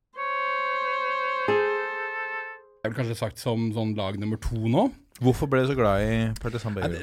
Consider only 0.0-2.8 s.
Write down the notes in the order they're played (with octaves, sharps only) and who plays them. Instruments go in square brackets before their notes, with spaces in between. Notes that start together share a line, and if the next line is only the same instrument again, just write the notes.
[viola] C5 [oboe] C#5
[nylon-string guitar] G#4 [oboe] A4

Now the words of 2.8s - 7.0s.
jeg vel kanskje sagt som sånn lag nummer to nå. Hvorfor ble du så glad i Partisan Belgrado?